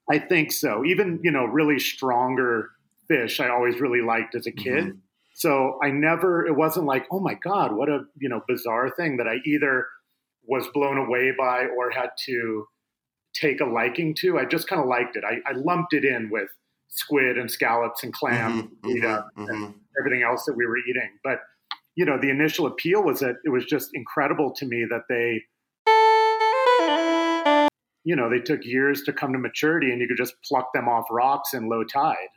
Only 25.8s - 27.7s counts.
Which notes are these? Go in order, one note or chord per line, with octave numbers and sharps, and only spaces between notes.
A4
A4
C5
B4
E4
D4
E4
D4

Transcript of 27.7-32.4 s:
you know, they took years to come to maturity and you could just pluck them off rocks in low tide.